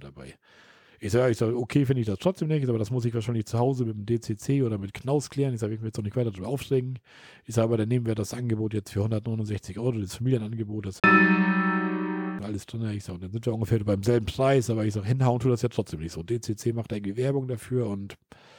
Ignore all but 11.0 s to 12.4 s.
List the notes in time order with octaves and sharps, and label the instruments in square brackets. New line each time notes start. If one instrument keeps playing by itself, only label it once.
[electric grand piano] F#3 G3 D#4 E6 A6 D#7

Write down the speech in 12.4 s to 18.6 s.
ist alles drin. Ich sage, dann sind wir ungefähr beim selben Preis, aber ich sage, hinhauen tut das ja trotzdem nicht so. DCC macht irgendwie Werbung dafür und